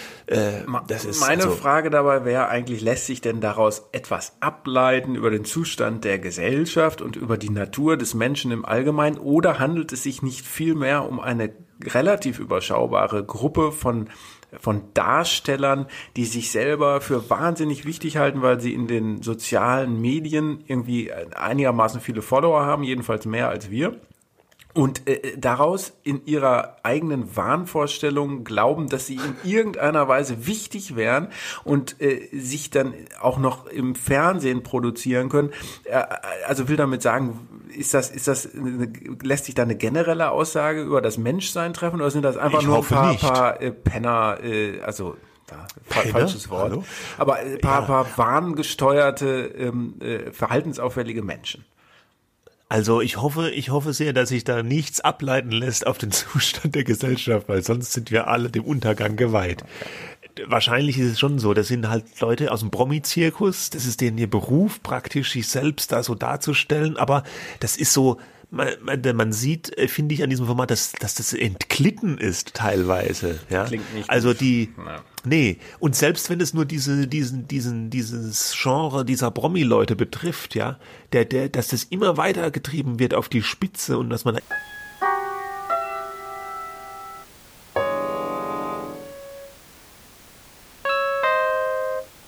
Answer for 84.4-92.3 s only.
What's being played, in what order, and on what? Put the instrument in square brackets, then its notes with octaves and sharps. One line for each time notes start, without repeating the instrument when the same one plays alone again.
[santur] G#5
F#4 G4 A#5
E5
[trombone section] E2 G2 D3 [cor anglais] G#3 [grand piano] C#5
[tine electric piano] C#5 E6
C5 D#5